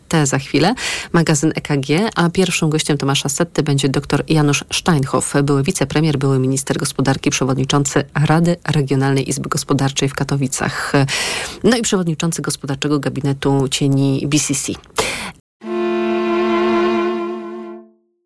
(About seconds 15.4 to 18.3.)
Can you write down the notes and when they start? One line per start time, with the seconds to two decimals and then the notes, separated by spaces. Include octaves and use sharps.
15.65 A3 F4